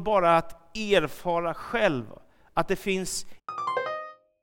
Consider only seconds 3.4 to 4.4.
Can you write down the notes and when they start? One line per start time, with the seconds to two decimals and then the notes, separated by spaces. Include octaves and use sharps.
3.49 D#6
3.58 D6
3.67 C6
3.77 C5
3.86 D#5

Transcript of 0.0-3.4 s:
bara att erfara själv att det finns